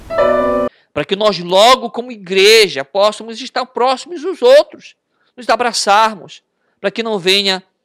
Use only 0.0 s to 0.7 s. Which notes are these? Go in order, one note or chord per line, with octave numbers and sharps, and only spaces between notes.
E5
B2 B4 D5
C4